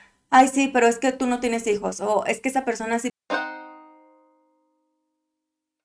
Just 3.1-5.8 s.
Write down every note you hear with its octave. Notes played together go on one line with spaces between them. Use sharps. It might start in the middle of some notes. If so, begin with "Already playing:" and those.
C4 D#4 F#4 C5 F#5